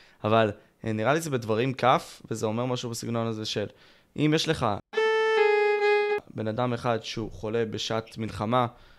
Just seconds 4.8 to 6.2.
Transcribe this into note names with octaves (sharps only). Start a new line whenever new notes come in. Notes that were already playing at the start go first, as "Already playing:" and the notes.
A4
G#4
G#4